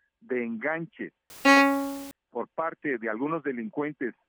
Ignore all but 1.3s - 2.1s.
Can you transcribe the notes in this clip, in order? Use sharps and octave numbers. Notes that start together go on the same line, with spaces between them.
C#4